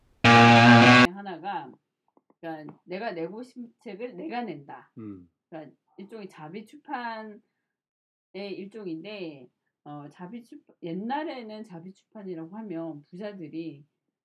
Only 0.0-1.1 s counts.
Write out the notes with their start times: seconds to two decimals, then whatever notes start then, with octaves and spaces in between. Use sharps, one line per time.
0.25 A#2
0.82 B2